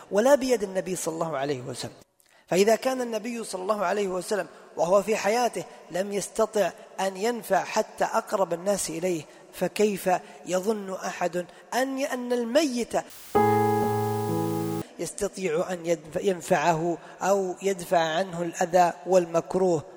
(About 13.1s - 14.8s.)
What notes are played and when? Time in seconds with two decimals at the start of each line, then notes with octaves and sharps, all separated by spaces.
13.35 A2 G#4
13.82 A2
14.28 E3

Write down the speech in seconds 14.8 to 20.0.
يستطيع أن ينفعه أو يدفع عنه الأذى والمكروه؟